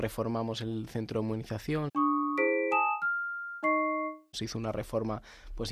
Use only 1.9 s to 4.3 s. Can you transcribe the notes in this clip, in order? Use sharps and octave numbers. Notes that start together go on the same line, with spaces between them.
D4 C#6 D#6
E4 G#4 C5 B6 D7
G#5 A5 D#6 E7
F6
D#4 D#5 C#6 C7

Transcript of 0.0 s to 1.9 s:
reformamos el centro de inmunización,